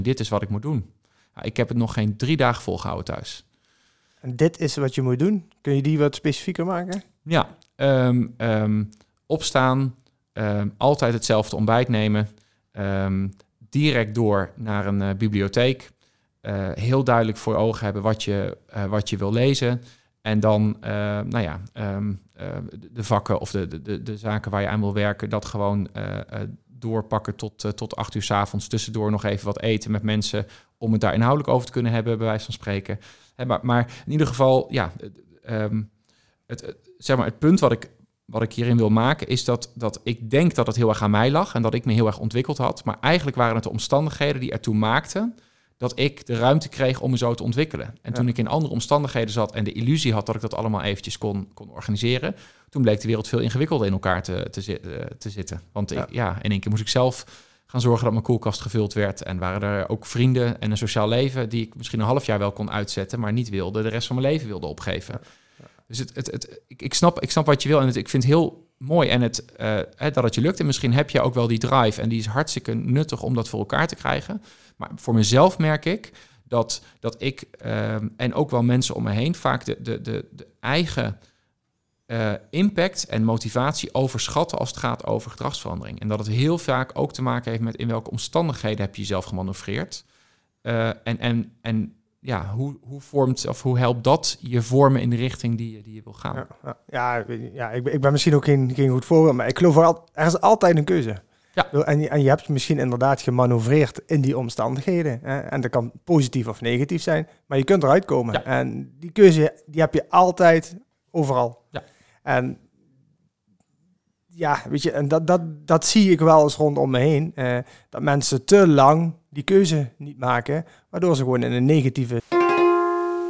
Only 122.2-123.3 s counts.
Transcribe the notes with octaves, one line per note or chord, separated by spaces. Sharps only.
F4
G4
G#4
F4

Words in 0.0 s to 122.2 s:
Dit is wat ik moet doen. Nou, ik heb het nog geen drie dagen volgehouden thuis. En dit is wat je moet doen? Kun je die wat specifieker maken? Ja, um, um, opstaan, um, altijd hetzelfde ontbijt nemen, direct door naar een uh, bibliotheek. Uh, heel duidelijk voor ogen hebben wat je, uh, wat je wil lezen. En dan, uh, nou ja, um, de vakken of de, de, de zaken waar je aan wil werken, dat gewoon doorpakken tot, tot acht uur s avonds. Tussendoor nog even wat eten met mensen om het daar inhoudelijk over te kunnen hebben, bij wijze van spreken. maar, maar, in ieder geval, ja, um, het, zeg maar, het punt wat ik, wat ik hierin wil maken is dat, dat ik denk dat het heel erg aan mij lag en dat ik me heel erg ontwikkeld had. Maar eigenlijk waren het de omstandigheden die ertoe maakten dat ik de ruimte kreeg om me zo te ontwikkelen. En toen ik in andere omstandigheden zat en de illusie had dat ik dat allemaal eventjes kon, kon organiseren, toen bleek de wereld veel ingewikkelder in elkaar te, te, eh, te zitten. Want ja. Ik, ja, in één keer moest ik zelf gaan zorgen dat mijn koelkast gevuld werd. En waren er ook vrienden en een sociaal leven die ik misschien een half jaar wel kon uitzetten, maar niet wilde de rest van mijn leven wilde opgeven. Dus het, het, het, ik, ik, snap, ik snap wat je wil en het, ik vind het heel mooi en het, uh, dat het je lukt. En misschien heb je ook wel die drive en die is hartstikke nuttig om dat voor elkaar te krijgen. Maar voor mezelf merk ik dat, dat ik ehm, en ook wel mensen om me heen vaak de, de, de, eigen uh, impact en motivatie overschatten als het gaat over gedragsverandering. En dat het heel vaak ook te maken heeft met in welke omstandigheden heb je jezelf gemanoeuvreerd. Uh, en, en, en ja, hoe, hoe vormt of hoe helpt dat je vormen in de richting die, je, die je wil gaan? Ja, ja, ja ik, ben, ik ben misschien ook geen, geen goed voorbeeld, maar ik geloof er, er is altijd een keuze. Ja. En, je, en je hebt misschien inderdaad gemanoeuvreerd in die omstandigheden. Hè? En dat kan positief of negatief zijn, maar je kunt eruit komen. En die keuze die heb je altijd overal. Ja. En ja, weet je, en dat, dat, dat zie ik wel eens rondom me heen. Eh, dat mensen te lang die keuze niet maken, waardoor ze gewoon in een negatieve